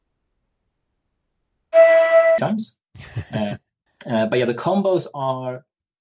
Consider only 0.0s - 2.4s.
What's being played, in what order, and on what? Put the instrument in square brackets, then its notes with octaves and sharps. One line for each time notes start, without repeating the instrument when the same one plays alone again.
[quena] E5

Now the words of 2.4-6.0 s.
times. uh, uh, but yeah, the combos are